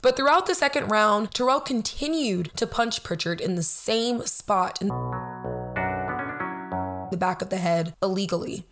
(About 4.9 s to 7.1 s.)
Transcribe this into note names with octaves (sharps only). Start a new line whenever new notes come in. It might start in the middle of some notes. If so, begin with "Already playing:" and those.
Already playing: B1 B2
F#3
B1
F#2 D4 F#4
D3 B3
C#4
D4
F#3 C#4 E4
F#2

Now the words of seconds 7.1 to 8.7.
the back of the head illegally.